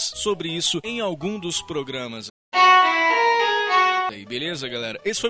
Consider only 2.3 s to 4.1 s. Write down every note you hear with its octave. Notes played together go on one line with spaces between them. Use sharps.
F#4
E4
A#4
G#4
F#4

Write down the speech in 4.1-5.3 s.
aí, beleza, galera? Esse foi